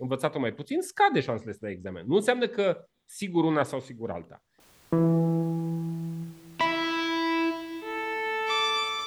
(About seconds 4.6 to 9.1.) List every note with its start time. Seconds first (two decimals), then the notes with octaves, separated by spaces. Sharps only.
4.92 E3
6.61 E4 B5
7.83 A4
8.48 D6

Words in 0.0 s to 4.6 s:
Învățatul mai puțin scade șansele să dai examen. Nu înseamnă că sigur una sau sigur alta.